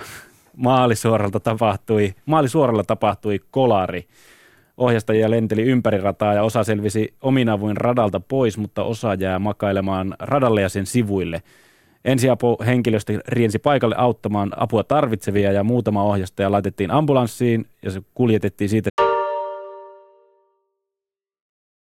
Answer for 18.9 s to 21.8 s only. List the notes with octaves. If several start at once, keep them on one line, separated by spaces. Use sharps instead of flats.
G4 A#4 D5 A#5 D6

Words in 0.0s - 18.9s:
maalisuoralta tapahtui, maalisuoralla tapahtui kolari. Ohjastajia lenteli ympäri rataa ja osa selvisi ominavuin radalta pois, mutta osa jää makailemaan radalle ja sen sivuille– Ensiapuhenkilöstö riensi paikalle auttamaan apua tarvitsevia ja muutama ohjastaja laitettiin ambulanssiin ja se kuljetettiin siitä